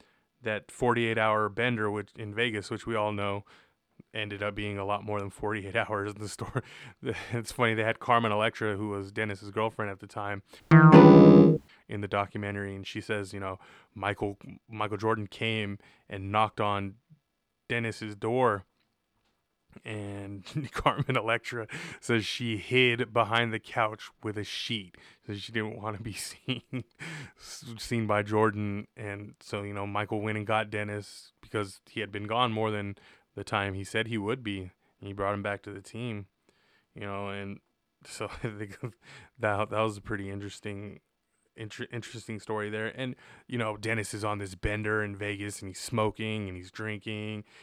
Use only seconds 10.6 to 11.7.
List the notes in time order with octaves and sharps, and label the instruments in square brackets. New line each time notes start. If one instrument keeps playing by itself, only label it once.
[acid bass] D#3 [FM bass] E3
[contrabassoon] C#2 [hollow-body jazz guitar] G2 D4 B4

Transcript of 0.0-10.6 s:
that 48 hour bender which in Vegas which we all know ended up being a lot more than 48 hours in the store. It's funny they had Carmen Electra who was Dennis's girlfriend at the time